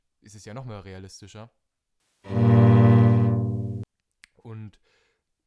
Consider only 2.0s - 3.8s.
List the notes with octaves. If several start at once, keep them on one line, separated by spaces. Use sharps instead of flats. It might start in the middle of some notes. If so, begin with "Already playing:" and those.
G2 A#2